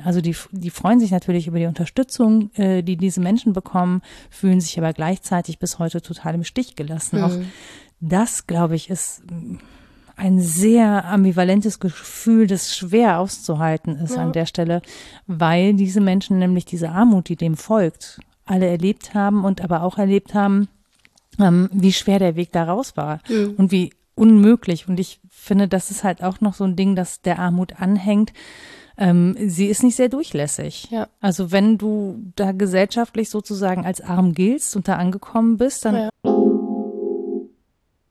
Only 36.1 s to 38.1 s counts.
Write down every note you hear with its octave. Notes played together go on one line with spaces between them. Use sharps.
G#3 A3 C4 F4 G4 G#4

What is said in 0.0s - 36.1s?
Also die, die freuen sich natürlich über die Unterstützung, äh, die diese Menschen bekommen, fühlen sich aber gleichzeitig bis heute total im Stich gelassen. Mhm. Auch das, glaube ich, ist ein sehr ambivalentes Gefühl, das schwer auszuhalten ist ja. an der Stelle, weil diese Menschen nämlich diese Armut, die dem folgt, alle erlebt haben und aber auch erlebt haben, ähm, wie schwer der Weg da raus war mhm. und wie unmöglich. Und ich finde, das ist halt auch noch so ein Ding, das der Armut anhängt. Ähm, sie ist nicht sehr durchlässig. Ja. Also wenn du da gesellschaftlich sozusagen als arm giltst und da angekommen bist, dann ja.